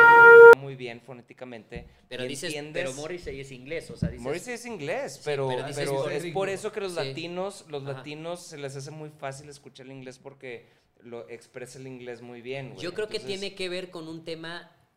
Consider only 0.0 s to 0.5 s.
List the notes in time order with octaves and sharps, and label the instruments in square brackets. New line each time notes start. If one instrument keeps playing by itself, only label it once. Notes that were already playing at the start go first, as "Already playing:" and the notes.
Already playing: [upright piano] A#4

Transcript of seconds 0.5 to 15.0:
muy bien fonéticamente. Pero y dices, entiendes- pero Morrissey es inglés, o sea, dices... Morrissey es inglés, pero, pero pero, dices que es por eso que los Sí. latinos, los Ajá. latinos se les hace muy fácil escuchar el inglés porque lo expresa el inglés muy bien. güey. Yo creo que tiene que ver con un tema